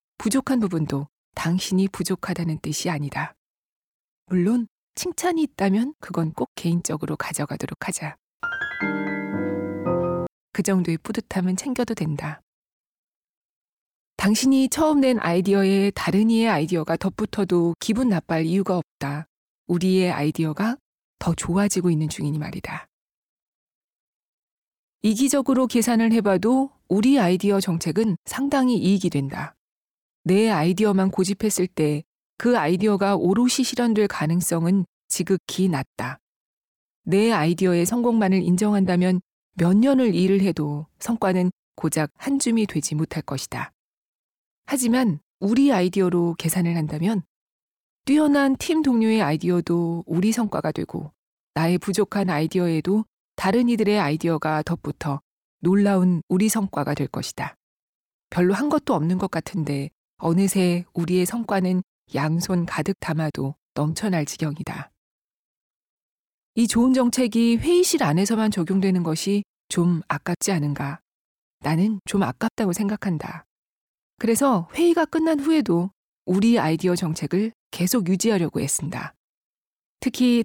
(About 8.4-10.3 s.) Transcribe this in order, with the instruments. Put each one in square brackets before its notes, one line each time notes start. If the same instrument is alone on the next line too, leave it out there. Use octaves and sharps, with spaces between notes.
[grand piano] F6
G6
G#6
B6
D#3 G3 D4 C7
B6
G2 F3 B3 D#4
F2 C3 F3 C4 D#6
D#6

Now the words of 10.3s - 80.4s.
그 정도의 뿌듯함은 챙겨도 된다. 당신이 처음 낸 아이디어에 다른 이의 아이디어가 덧붙어도 기분 나빠할 이유가 없다. 우리의 아이디어가 더 좋아지고 있는 중이니 말이다. 이기적으로 계산을 해봐도 우리 아이디어 정책은 상당히 이익이 된다. 내 아이디어만 고집했을 때그 아이디어가 오롯이 실현될 가능성은 지극히 낮다. 내 아이디어의 성공만을 인정한다면 몇 년을 일을 해도 성과는 고작 한 줌이 되지 못할 것이다. 하지만 우리 아이디어로 계산을 한다면 뛰어난 팀 동료의 아이디어도 우리 성과가 되고 나의 부족한 아이디어에도 다른 이들의 아이디어가 덧붙어 놀라운 우리 성과가 될 것이다. 별로 한 것도 없는 것 같은데 어느새 우리의 성과는 양손 가득 담아도 넘쳐날 지경이다. 이 좋은 정책이 회의실 안에서만 적용되는 것이 좀 아깝지 않은가? 나는 좀 아깝다고 생각한다. 그래서 회의가 끝난 후에도 우리 아이디어 정책을 계속 유지하려고 했습니다. 특히